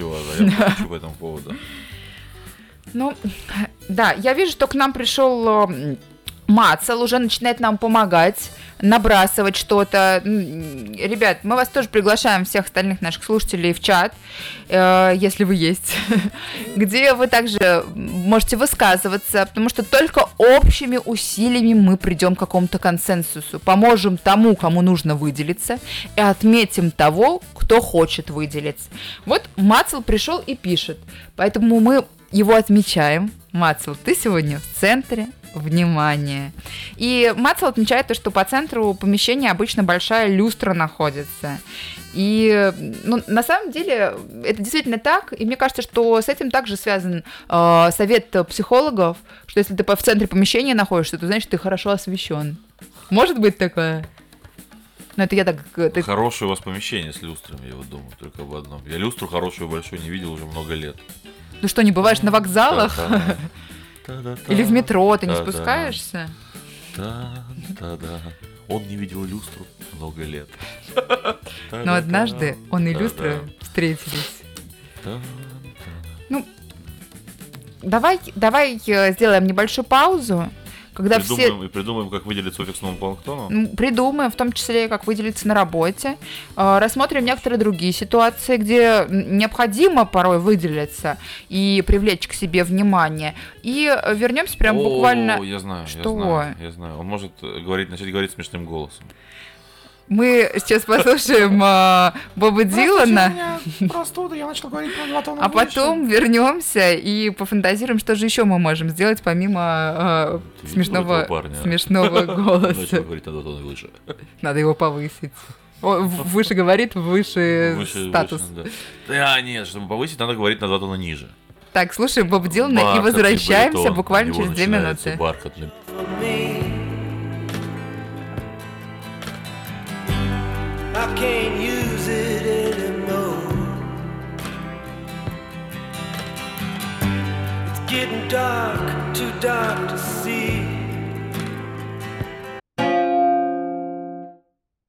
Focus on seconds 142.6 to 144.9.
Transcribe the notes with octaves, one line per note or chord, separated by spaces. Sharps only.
F3 C#4